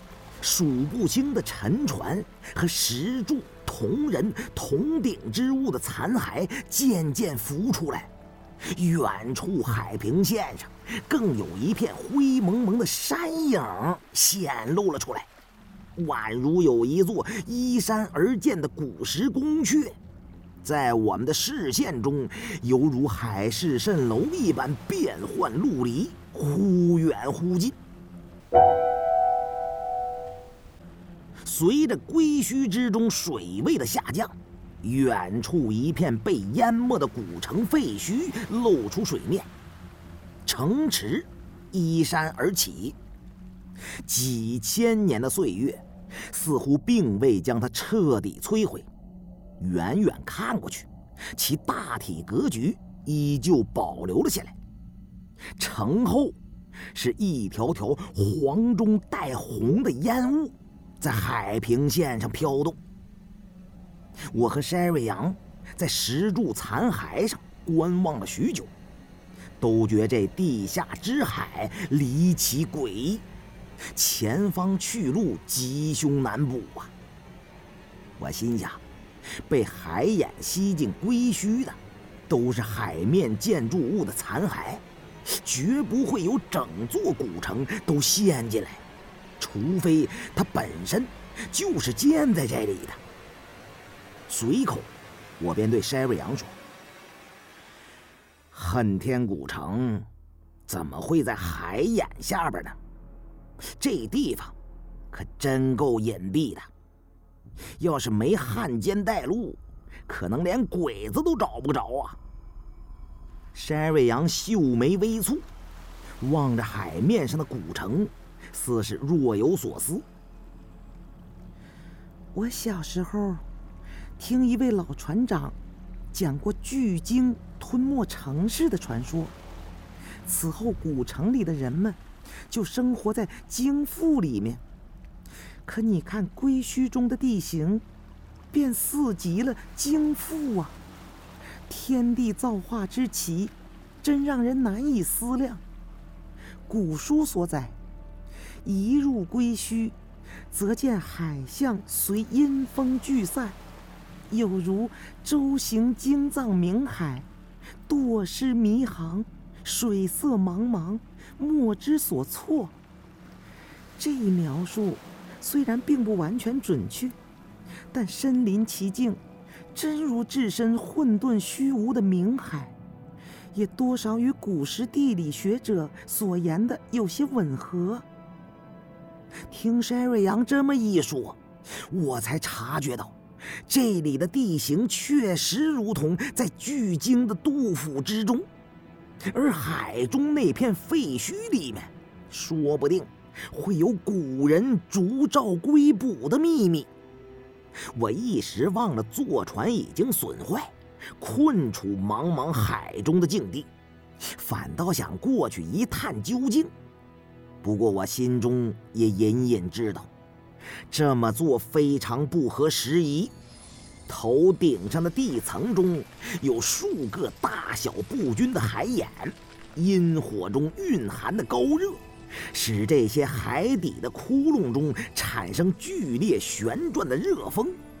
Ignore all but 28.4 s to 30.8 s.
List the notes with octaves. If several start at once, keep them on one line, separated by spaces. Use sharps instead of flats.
B4 E5 F#5 G5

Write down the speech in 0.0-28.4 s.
数不清的沉船和石柱、铜人、铜鼎之物的残骸渐渐浮出来。远处海平线上，更有一片灰蒙蒙的山影显露了出来，宛如有一座依山而建的古石宫阙，在我们的视线中，犹如海市蜃楼一般变幻陆离，忽远忽近。